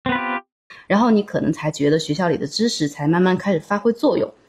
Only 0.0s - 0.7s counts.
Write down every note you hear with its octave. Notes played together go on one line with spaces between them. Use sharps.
B3 C4 F4 G4 B4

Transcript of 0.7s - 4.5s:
然后你可能才觉得学校里的知识才慢慢开始发挥作用。